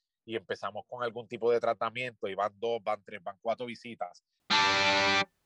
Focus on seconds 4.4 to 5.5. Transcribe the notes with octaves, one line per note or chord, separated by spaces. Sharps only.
G3 D4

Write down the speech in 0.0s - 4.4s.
y empezamos con algún tipo de tratamiento y van dos, van tres, van cuatro visitas